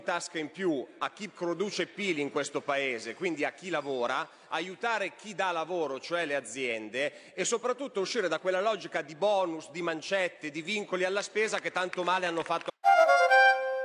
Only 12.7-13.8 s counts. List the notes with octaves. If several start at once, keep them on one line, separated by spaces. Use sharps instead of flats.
F5 G5
E5
C#5 F5
C5
C5 G5